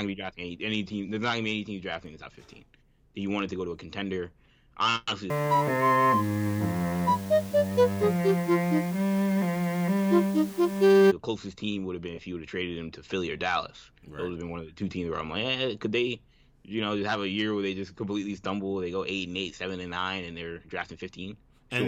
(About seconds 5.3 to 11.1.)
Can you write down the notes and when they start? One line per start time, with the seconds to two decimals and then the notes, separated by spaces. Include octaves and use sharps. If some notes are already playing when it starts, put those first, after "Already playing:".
Already playing: D3
5.51 B5
5.67 C3
5.82 C6
6.14 G#2
6.60 F2
7.07 G2 B5
7.30 D#5
7.54 G2 D5
7.77 B4
8.01 F3 G#4
8.24 G4
8.48 F3 F4
8.71 D#4
8.94 G3
9.41 F3
9.88 G3
10.11 F4
10.34 D#4
10.51 G3
10.58 F4
10.81 G4